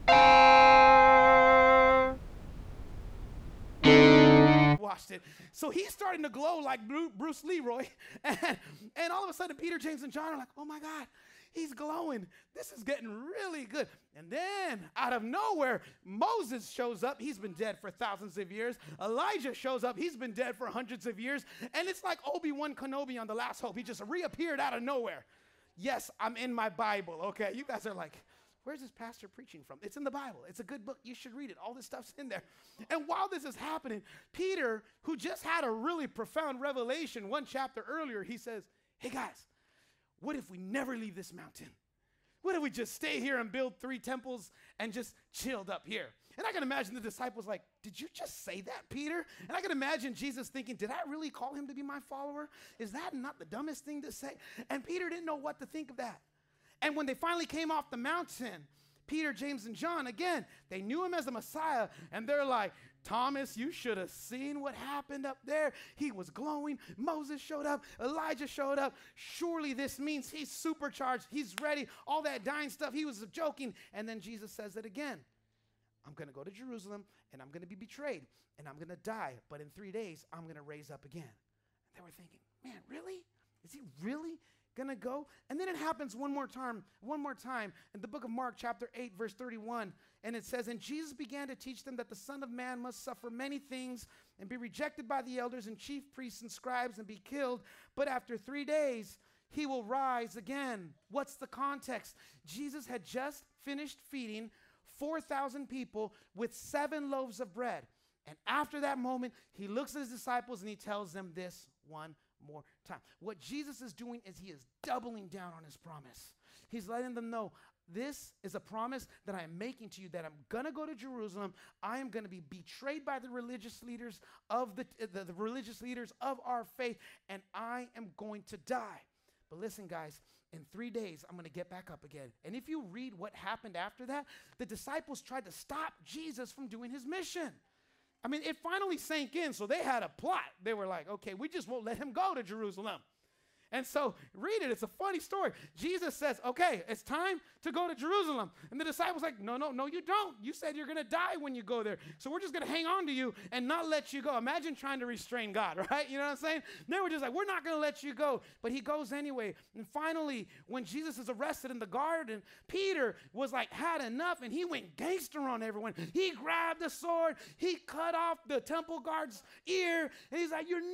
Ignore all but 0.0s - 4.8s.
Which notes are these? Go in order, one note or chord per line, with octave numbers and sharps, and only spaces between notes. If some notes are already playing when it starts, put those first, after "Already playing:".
C4 F5 G#5
D3 C4 D#4 A4